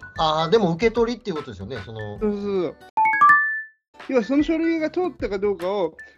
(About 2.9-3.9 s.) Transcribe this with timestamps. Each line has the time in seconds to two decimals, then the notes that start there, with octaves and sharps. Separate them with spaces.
2.97 A5
3.05 C#7
3.13 G#6
3.21 D6
3.29 A6